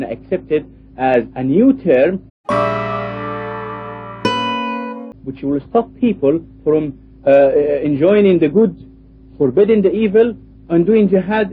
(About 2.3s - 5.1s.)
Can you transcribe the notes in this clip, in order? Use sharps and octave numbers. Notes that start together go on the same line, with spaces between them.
A#1 G3 G#4 D5 E5 C#6 D6
D4 A4
A#3 C#4 B4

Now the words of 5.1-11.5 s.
which will stop people from uh, enjoying the good forbidding the evil and doing jihad